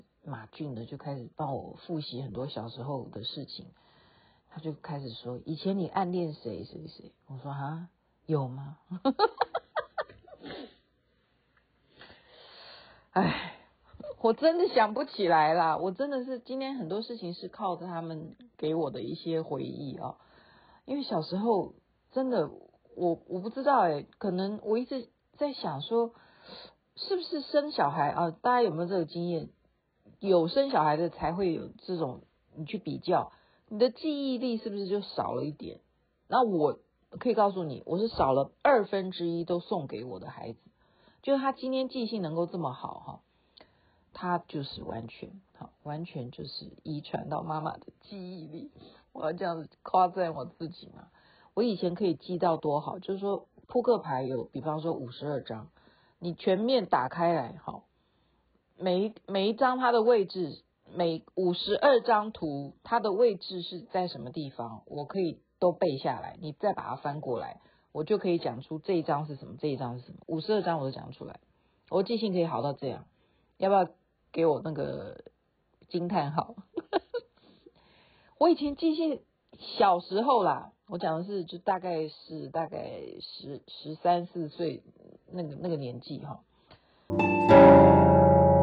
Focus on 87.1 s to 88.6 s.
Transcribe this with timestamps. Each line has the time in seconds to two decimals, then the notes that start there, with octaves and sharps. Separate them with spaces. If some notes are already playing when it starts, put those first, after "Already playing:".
Already playing: G2 F3 E4
87.19 A5
87.49 F2 C#3 G3 C#4 E4 A5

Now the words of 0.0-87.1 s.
马俊的就开始帮我复习很多小时候的事情，他就开始说，以前你暗恋谁谁谁？我说啊，有吗？哎，我真的想不起来啦，我真的是今天很多事情是靠着他们给我的一些回忆啊，因为小时候真的我我不知道哎，可能我一直在想说。是不是生小孩啊？大家有没有这个经验？有生小孩的才会有这种，你去比较，你的记忆力是不是就少了一点？那我可以告诉你，我是少了二分之一都送给我的孩子，就他今天记性能够这么好哈，他就是完全好，完全就是遗传到妈妈的记忆力。我要这样子夸赞我自己嘛？我以前可以记到多好，就是说扑克牌有，比方说五十二张。你全面打开来，好，每一每一张它的位置，每五十二张图它的位置是在什么地方，我可以都背下来。你再把它翻过来，我就可以讲出这一张是什么，这一张是什么。五十二张我都讲出来，我记性可以好到这样，要不要给我那个惊叹号？我以前记性小时候啦。我讲的是，就大概是大概十十三四岁那个那个年纪哈，